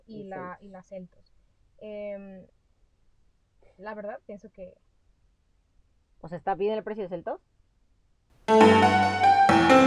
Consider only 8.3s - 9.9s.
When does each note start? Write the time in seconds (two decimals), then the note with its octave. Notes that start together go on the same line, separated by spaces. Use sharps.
8.48 A3
8.61 G2
8.82 F#5
9.03 F#5
9.23 G5
9.49 E2
9.70 C4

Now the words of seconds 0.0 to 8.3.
y, y la, Celtos. y la Celtos. Em, la verdad, pienso que O sea, ¿está bien el precio de Celtos?